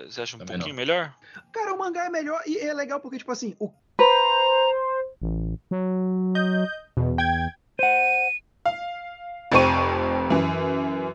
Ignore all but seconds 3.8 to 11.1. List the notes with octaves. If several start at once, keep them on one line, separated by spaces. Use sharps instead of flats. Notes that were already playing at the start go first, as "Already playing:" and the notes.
B4 C5 A#5
A1
F#3
D#5 G6
E2 B2
G5 G#6
C5 F#5 D#7
F5
F1 F2 C5 G5 C#6 D#7
F#2 E3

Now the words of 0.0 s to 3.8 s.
você acha um Também pouquinho não. melhor? Cara, o mangá é melhor e é legal porque, tipo assim, o.